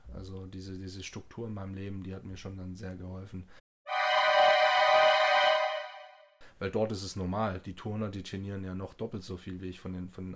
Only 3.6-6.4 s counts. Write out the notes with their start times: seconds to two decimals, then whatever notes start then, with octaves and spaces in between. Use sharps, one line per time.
3.85 D5 D#5 F#5 G5 B5 C6